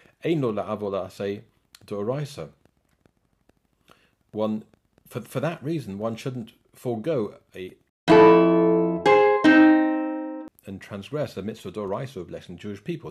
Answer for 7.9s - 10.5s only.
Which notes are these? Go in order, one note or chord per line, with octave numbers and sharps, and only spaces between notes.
F2 E4 A4
G#4 C5
C4 D#4